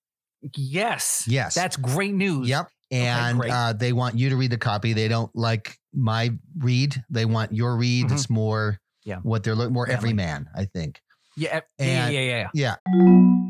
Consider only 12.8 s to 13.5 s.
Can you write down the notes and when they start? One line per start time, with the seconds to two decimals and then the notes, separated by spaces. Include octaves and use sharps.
12.86 F#3
12.93 F4
13.00 F#3
13.07 B3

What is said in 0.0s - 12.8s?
Yes. Yes. That's great news. Yep. And great. uh, they want you to read the copy. They don't like my read. They want your read. Mhm. It's more Yeah. what they're looking more Family. everyman, I think. Yeah. Yeah. And- yeah. Yeah. Yeah.